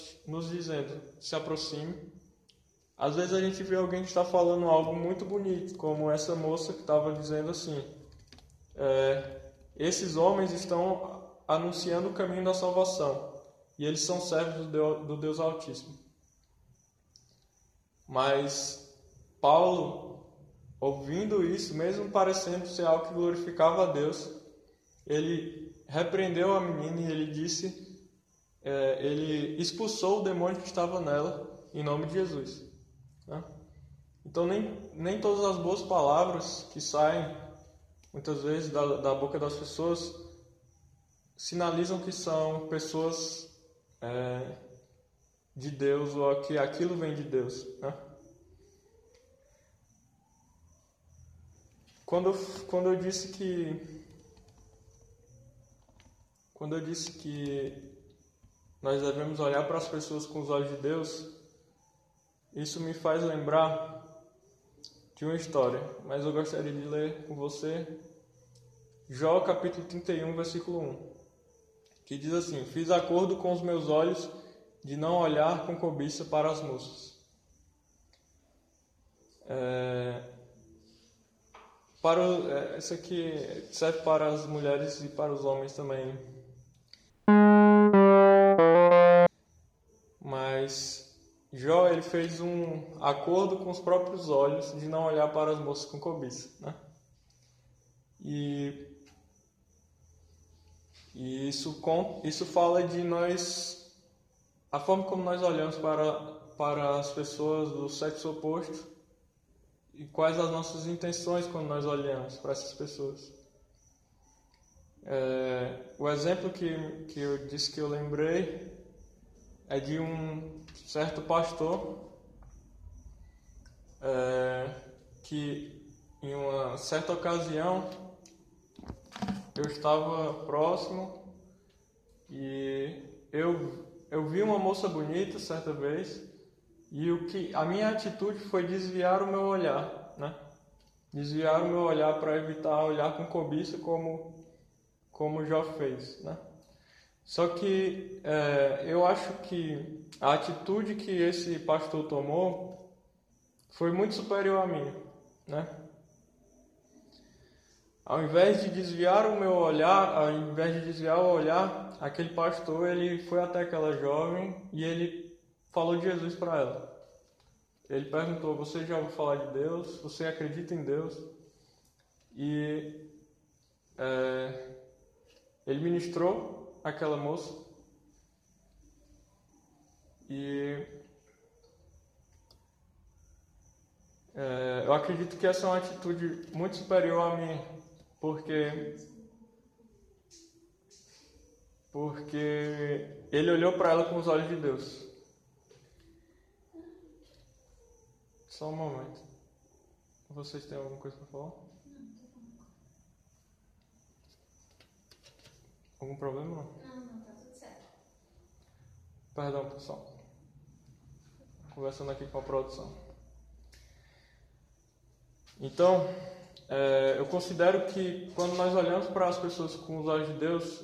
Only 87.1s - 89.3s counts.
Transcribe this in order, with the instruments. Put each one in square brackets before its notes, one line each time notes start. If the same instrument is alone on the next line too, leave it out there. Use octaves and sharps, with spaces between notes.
[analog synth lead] G#3
G3
E3
F3
F3